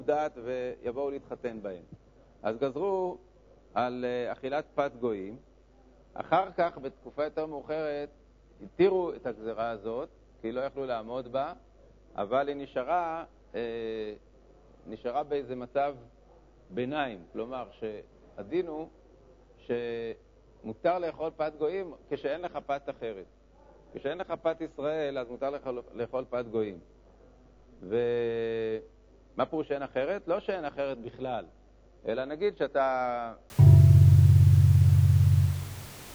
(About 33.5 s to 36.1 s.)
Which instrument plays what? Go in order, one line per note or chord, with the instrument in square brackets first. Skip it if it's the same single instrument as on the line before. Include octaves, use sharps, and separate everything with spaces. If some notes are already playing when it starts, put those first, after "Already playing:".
[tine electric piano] F#2 A2 C#3